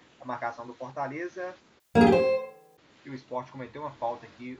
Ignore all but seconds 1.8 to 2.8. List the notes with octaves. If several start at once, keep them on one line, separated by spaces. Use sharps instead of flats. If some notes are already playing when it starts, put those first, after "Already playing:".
A#3
G#4
G4
C5